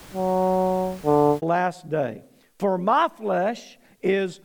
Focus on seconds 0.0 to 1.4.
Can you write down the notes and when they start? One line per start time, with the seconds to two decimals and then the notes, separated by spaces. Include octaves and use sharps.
0.14 F#3
1.05 D3